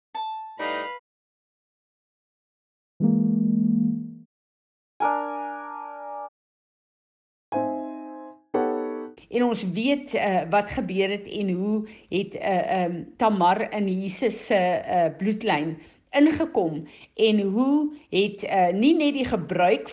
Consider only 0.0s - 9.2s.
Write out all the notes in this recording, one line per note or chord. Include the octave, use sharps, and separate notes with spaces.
A5
A2 G3 D#4 B4 F5
E3 G#3 A#3
D4 A#4 G#5
C4 D#4 C5 E5 G#5
B3 D#4 G4 A4 C#5 F#5